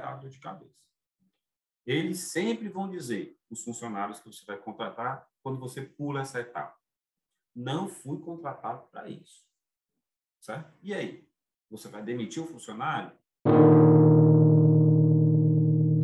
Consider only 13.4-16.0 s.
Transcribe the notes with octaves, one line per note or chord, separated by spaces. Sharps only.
A#2 D3 D#3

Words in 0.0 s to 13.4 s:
dar dor de cabeça. Eles sempre vão dizer, os funcionários que você vai contratar, quando você pula essa etapa. Não fui contratado para isso. Certo? E aí? Você vai demitir o funcionário?